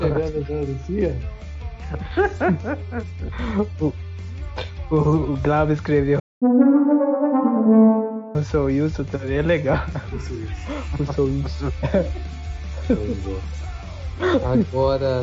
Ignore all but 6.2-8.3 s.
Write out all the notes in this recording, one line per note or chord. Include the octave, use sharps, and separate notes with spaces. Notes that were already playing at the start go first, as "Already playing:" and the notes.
B3
C#4
D4
D4
C#4
C4
D4
C4
A#3
A3
A3